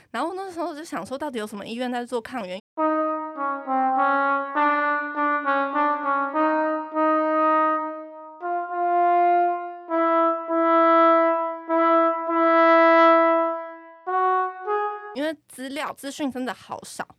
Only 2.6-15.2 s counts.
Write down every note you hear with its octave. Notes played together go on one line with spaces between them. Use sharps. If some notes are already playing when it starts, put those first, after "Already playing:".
D#4
C#4
C4
C#4
D4
D4
C#4
D4
C#4
D#4
D#4
F4
F4
E4
E4
E4
E4
F#4
G#4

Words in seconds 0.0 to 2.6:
然后那时候就想说，到底有什么医院在做抗原？